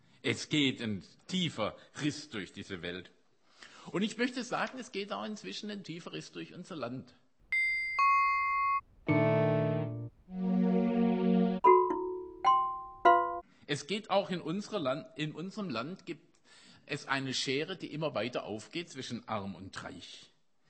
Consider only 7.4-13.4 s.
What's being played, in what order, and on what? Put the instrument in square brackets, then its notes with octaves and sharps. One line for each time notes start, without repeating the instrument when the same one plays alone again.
[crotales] C7
C#6
[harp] A#2 D4 C#7 [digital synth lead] D#3 [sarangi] A3
[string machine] F#3 A#3
[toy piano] F#4 A4 B5
E4
G5 C6
F4 B4 F5 C6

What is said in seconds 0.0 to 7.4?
Es geht ein tiefer Riss durch diese Welt. Und ich möchte sagen, es geht auch inzwischen ein tiefer Riss durch unser Land.